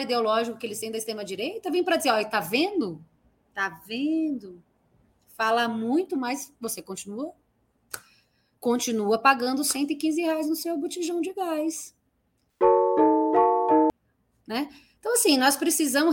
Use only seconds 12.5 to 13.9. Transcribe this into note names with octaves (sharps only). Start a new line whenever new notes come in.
F#4 A#4 C#5 A5 C#6
D#4 A4 D#5 A5
F#4 A#4 F5 A5 C#6
D#4 A#4 D#5 A5